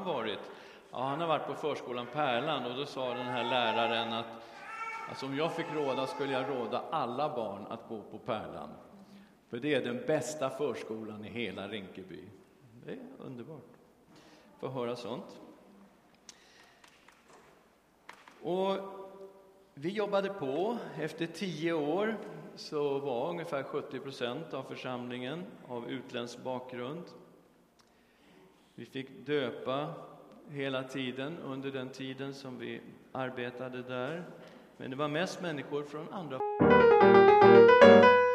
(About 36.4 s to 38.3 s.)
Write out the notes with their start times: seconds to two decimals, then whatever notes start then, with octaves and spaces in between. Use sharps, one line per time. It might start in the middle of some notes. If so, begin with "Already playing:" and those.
Already playing: G#4
36.60 E2 D#3 G3 A#3
36.70 B4
36.80 A#4
36.91 G#4
37.01 A#2 G3 A#3 G4
37.14 G4
37.28 G#4
37.41 A#2 G3 A#3 G4
37.55 A#4
37.68 B4
37.81 G#2 G3 A#3 C#5
38.03 B4